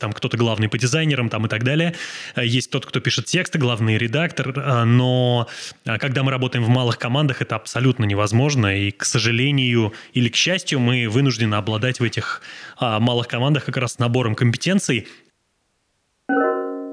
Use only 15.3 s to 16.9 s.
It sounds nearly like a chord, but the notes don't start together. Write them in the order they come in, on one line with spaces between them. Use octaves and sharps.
C#4 C5 A#4 D#5 F#4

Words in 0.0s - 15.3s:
там кто-то главный по дизайнерам там и так далее, а, есть кто-то, кто пишет тексты, главный редактор, а, но когда мы работаем в малых командах, это абсолютно невозможно, и, к сожалению или к счастью, мы вынуждены обладать в этих малых командах как раз набором компетенций,